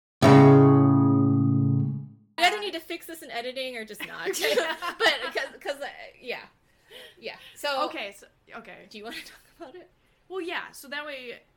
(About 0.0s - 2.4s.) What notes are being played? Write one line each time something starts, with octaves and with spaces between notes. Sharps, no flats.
A2 C#3 G#3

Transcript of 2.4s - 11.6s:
we either need to fix this in editing or just not. but because because uh, yeah yeah. So Okay, so okay. do you want to talk about it? Well, yeah. So that way,